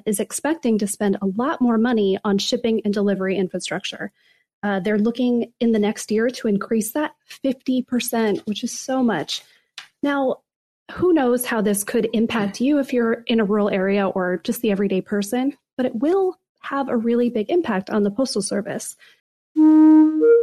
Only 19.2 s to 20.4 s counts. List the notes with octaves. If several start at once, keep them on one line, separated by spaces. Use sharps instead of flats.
D#4
A#4